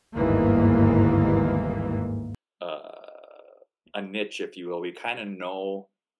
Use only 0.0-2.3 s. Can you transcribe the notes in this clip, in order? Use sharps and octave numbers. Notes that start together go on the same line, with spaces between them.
G1 D#2 G#2 E3 A#3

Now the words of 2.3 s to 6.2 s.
a, a niche, if you will. We kind of know